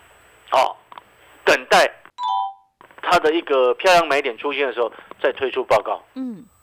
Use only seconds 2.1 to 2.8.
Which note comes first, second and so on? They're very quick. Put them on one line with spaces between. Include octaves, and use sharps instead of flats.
B5 A5 G5